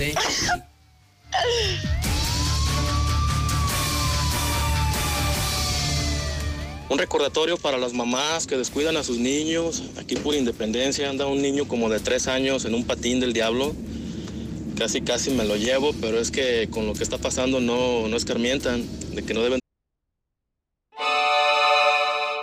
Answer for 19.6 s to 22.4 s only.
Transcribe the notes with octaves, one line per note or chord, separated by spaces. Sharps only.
A4 D5 F#5 C6 D#6 E6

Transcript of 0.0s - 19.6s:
eh. Un recordatorio para las mamás que descuidan a sus niños. Aquí por Independencia anda un niño como de tres años en un patín del diablo. Casi, casi me lo llevo, pero es que con lo que está pasando no, no escarmientan, de que no deben